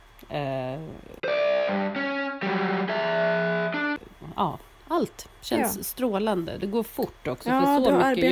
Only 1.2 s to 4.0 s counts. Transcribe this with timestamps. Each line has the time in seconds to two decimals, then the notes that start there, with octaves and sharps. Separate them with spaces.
1.24 C5 D5
1.68 G2
1.96 C#4
2.42 F#3 G3
2.89 G#4 E5
3.74 D4